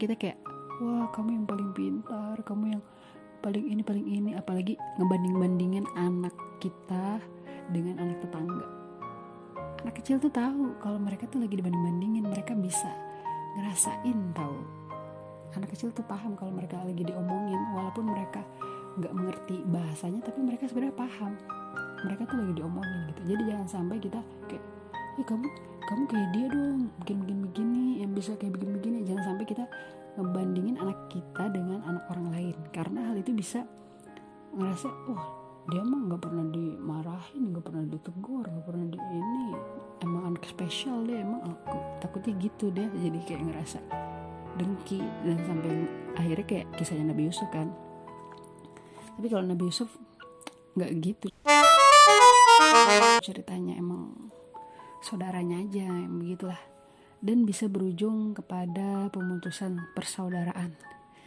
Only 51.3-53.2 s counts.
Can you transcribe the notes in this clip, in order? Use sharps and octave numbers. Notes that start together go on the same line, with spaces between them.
D4
E5
C#5
D5
G#4
B4
B5
A#4
D#4
A#3
G#3
A#3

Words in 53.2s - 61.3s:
ceritanya emang saudaranya aja yang begitulah. Dan bisa berujung kepada pemutusan persaudaraan